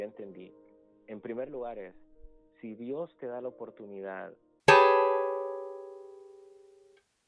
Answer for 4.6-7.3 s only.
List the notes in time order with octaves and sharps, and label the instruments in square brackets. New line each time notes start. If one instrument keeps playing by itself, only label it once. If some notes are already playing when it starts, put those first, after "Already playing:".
[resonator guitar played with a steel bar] G4 G#4 B4 C#5 A5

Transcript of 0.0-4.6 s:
entendí. En primer lugar es, si Dios te da la oportunidad